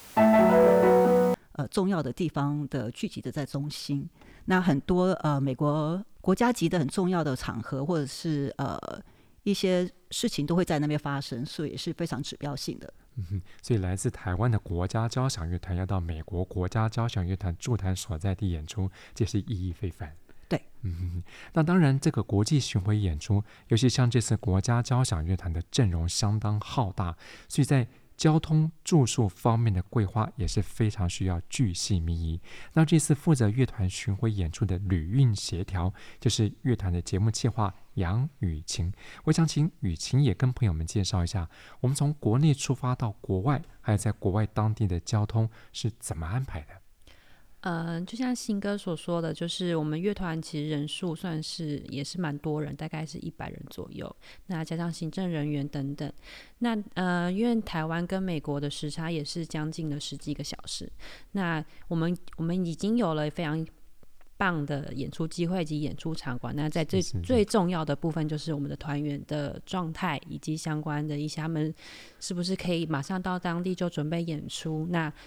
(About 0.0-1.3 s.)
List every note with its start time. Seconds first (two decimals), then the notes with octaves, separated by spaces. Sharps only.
0.17 A2 E5 A5
0.33 E5 A5
0.39 F#3
0.50 B4 E5
0.60 F#3
0.66 A4 D5
0.82 F#3 F#4 B4
1.05 F#3 B3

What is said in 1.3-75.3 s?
呃重要的地方的聚集的在中心。那很多呃美国国家级的很重要的场合或者是呃一些事情都会在那边发生，所以也是非常指标性的。所以来自台湾的国家交响乐团要到美国国家交响乐团驻团所在地演出，这是意义非凡。对，嗯，那当然，这个国际巡回演出，尤其像这次国家交响乐团的阵容相当浩大，所以在交通住宿方面的规划也是非常需要巨细靡遗。那这次负责乐团巡回演出的旅运协调，就是乐团的节目企划杨雨晴。我想请雨晴也跟朋友们介绍一下，我们从国内出发到国外，还有在国外当地的交通是怎么安排的？嗯、就像新哥所说的，就是我们乐团其实人数算是也是蛮多人，大概是一百人左右。那加上行政人员等等，那呃，因为台湾跟美国的时差也是将近了十几个小时。那我们我们已经有了非常棒的演出机会及演出场馆，那在最最重要的部分就是我们的团员的状态以及相关的一些他们是不是可以马上到当地就准备演出，那